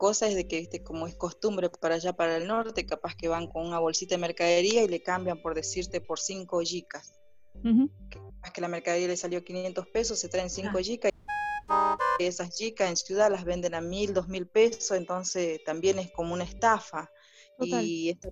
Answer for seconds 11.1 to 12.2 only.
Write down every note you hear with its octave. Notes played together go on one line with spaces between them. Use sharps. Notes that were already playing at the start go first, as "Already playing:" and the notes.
G#5
G3 D#4 G#4
B4 C5 D5 C6